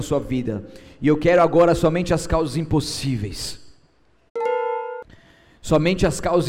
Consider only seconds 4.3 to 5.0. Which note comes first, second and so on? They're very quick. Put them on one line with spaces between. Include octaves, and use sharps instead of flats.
A#4 A5 B4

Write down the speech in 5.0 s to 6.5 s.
Somente as causas